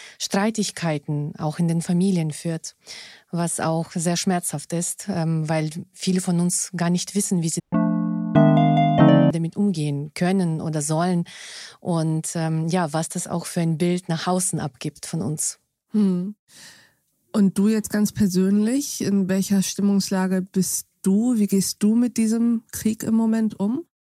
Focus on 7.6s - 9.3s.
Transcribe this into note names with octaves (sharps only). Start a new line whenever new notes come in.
F3 A3 D4
D#3 G#3 B3 D4 E5
F5
F5
D3 F3 A3 C4 D#4 D#5
D5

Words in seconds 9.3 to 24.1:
damit umgehen können oder sollen und ähm, ja, was das auch für ein Bild nach außen abgibt von uns. Hm. Und du jetzt ganz persönlich, in welcher Stimmungslage bist du? Wie gehst du mit diesem Krieg im Moment um?